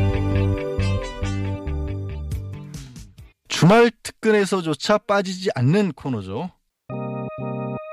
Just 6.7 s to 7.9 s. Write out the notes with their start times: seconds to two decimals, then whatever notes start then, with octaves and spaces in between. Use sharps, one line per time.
6.89 C3 G3 A#3 D#5
7.38 C3 G3 A#3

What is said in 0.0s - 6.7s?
주말 특근에서조차 빠지지 않는 코너죠.